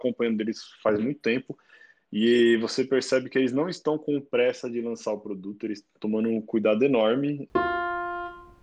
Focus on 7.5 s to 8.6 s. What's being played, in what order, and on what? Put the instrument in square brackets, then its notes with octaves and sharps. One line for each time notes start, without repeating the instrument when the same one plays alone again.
[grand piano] F4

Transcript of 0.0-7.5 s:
acompanhando eles faz muito tempo e você percebe que eles não estão com pressa de lançar o produto, eles estão tomando um cuidado enorme.